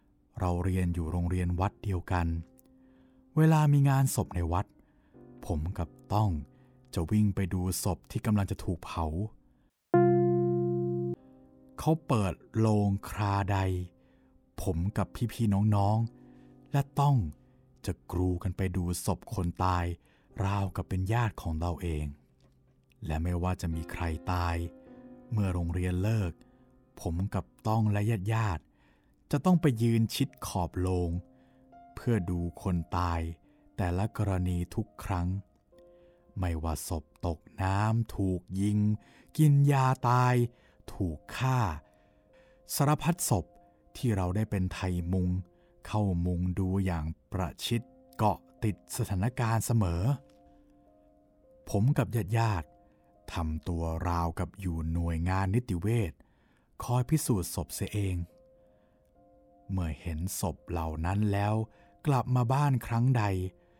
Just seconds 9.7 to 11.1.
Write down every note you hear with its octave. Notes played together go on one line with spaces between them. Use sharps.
C3 G3 F4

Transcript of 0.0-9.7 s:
เราเรียนอยู่โรงเรียนวัดเดียวกันเวลามีงานศพในวัดผมกับต้องจะวิ่งไปดูศพที่กำลังจะถูกเผา